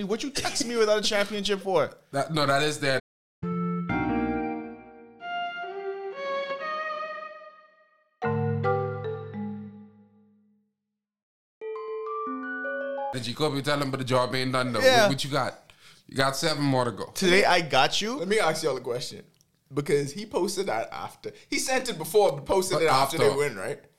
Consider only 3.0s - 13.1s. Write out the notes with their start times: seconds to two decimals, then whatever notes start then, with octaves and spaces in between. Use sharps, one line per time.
3.43 F3 A4
3.89 A#1 B3 D4 D#4 F#4 F5 G5
4.09 A#3
5.22 F5
5.67 G4
6.16 C#5
6.62 D#5
8.22 G#2 D3 A3 A#4 F#5
8.64 G4 B4 G5 D6 F6
9.04 A4
9.34 G#3
11.61 A4
11.76 C6
11.88 A4
12.06 D6
12.27 C4
12.43 F#6
12.64 C#5
12.81 D5
12.98 G#5